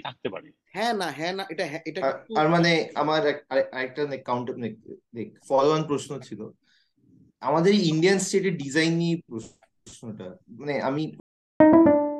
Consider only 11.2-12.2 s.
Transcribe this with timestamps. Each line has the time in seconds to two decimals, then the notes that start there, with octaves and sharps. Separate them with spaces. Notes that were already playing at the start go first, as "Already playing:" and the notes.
11.60 D#4
11.73 E4
11.86 D4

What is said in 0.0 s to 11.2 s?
থাকতে পারে? হ্যাঁ না হ্যাঁ না এটা হ্যাঁ এটা আর মানে আমার এক- আরে- আরেকটা কাউন্টার ফলো অন প্রশ্ন ছিল। আমাদের ইন্ডিয়ান স্টেটের ডিজাইন নিয়ে প্রশ্নটা মানে আমি